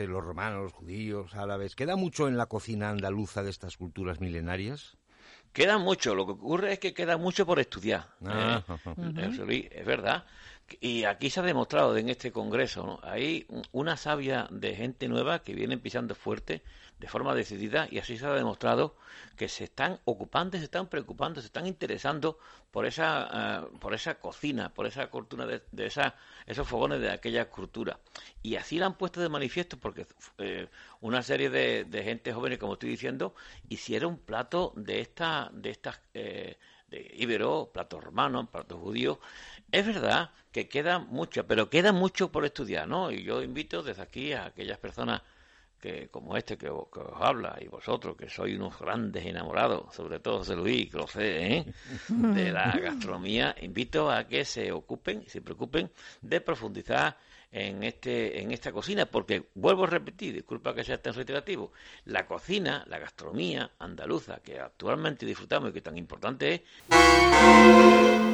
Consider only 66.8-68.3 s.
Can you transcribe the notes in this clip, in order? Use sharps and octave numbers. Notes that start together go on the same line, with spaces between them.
C2 E3 F4 C#6 G6
D#3 A3 B4 C5
F2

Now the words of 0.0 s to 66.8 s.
eh, los romanos, los judíos, árabes, ¿queda mucho en la cocina andaluza de estas culturas milenarias? Queda mucho, lo que ocurre es que queda mucho por estudiar. Ah, ¿eh? José Luis, es verdad. Y aquí se ha demostrado en este congreso. Hay una savia de gente nueva que viene pisando fuerte de forma decidida y así se ha demostrado que se están ocupando, se están preocupando, se están interesando por esa, ah, por esa cocina, por esa cultura de, de esa, esos fogones de aquella cultura. Y así la han puesto de manifiesto porque eh, una serie de, gente joven, como estoy diciendo, hicieron un plato de esta, de estas eh, de íbero, platos romanos, platos judíos. Es verdad que queda mucho, pero queda mucho por estudiar, ¿no? Y yo invito desde aquí a aquellas personas que como este que, os- habla y vosotros que sois unos grandes enamorados, sobre todo José Luis, que lo ¿eh? de la gastronomía, invito a que se ocupen, se preocupen de profundizar en este en esta cocina, porque vuelvo a repetir, disculpa que sea tan reiterativo, la cocina, la gastronomía andaluza que actualmente disfrutamos y que tan importante es,